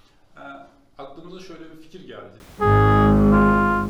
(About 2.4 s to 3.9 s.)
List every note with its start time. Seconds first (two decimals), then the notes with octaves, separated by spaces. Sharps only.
2.61 G#1 G#2 G#4
3.32 F4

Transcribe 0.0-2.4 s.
e, aklımıza şöyle bir fikir geldi.